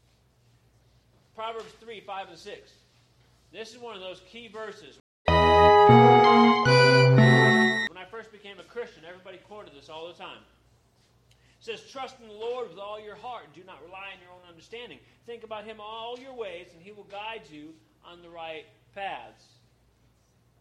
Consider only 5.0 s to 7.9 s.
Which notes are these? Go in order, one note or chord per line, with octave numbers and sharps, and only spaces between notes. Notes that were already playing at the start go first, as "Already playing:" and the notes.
E2 G#4 D#5 B5
B2 A#3 F#5
C6
C3 B4 F#6 D7
A3 F#4 A#6 B6